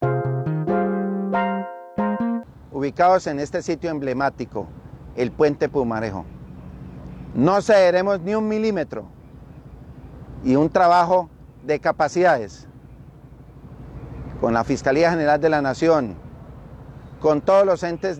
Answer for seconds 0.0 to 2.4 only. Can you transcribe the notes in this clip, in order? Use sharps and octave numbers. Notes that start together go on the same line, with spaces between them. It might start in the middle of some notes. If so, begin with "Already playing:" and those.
C3 F4 G#4 C5 F5
C3
D#3
G3 F4 G#4 C5 F5
C5 F5 A#5
G#3 C5 F5 A#5
A#3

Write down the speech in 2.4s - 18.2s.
ubicados en este sitio emblemático, el puente Pumarejo. No cederemos ni un milímetro y un trabajo de capacidades con la Fiscalía General de la Nación, con todos los entes